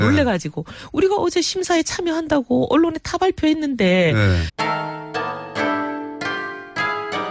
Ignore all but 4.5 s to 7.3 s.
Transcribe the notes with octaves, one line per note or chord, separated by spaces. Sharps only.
D#3 A3 A4 A#4 F5
A2 A#3 B3 A5
A3 D4 E4 G4 A4
F4 G4
E4 G#4 F5
G3 D#4 D5 F#5